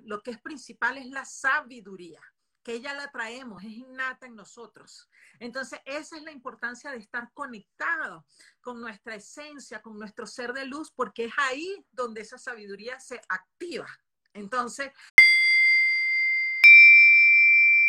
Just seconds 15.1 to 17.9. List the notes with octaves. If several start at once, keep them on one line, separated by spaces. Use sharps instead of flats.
C7
D7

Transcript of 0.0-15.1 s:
Lo que es principal es la sabiduría que ella la traemos, es innata en nosotros. Entonces, esa es la importancia de estar conectado con nuestra esencia, con nuestro ser de luz, porque es ahí donde esa sabiduría se activa. Entonces,